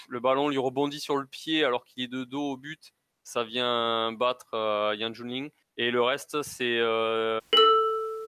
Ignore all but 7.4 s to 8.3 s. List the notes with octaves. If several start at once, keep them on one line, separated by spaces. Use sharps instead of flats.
A4 E6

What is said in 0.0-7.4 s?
Le ballon lui rebondit sur le pied alors qu'il est de dos au but. Ça vient battre Yan Junling. Et le reste, c'est